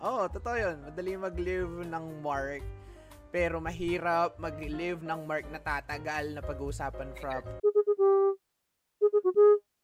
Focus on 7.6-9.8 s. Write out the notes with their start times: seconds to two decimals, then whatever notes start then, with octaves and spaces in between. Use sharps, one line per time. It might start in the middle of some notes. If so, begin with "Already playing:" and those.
7.63 G#4
7.75 G#4
7.87 G#4
7.98 G4
9.01 G#4
9.13 G#4
9.24 F#4
9.35 G#4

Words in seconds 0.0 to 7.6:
Oo, totoo yun. Madali mag-live ng mark. Pero mahirap mag-live ng mark na tatagal na pag-uusapan from